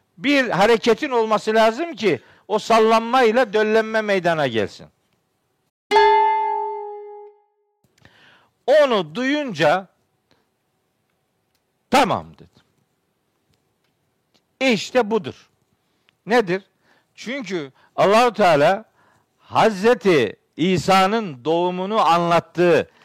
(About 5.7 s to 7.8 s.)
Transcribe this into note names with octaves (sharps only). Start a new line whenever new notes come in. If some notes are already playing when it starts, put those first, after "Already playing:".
G#4 A5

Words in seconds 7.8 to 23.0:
Onu duyunca tamam dedim. İşte budur. Nedir? Çünkü Allahu Teala Hazreti İsa'nın doğumunu anlattığı